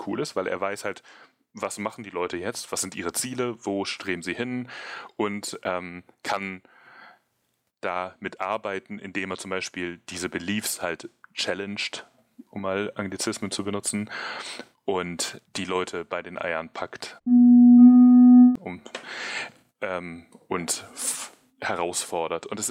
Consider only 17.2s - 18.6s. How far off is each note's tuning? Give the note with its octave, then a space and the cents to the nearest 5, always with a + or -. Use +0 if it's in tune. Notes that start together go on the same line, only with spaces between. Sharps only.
B3 -25
B3 +5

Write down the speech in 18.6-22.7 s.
um, ähm, und herausfordert. Und es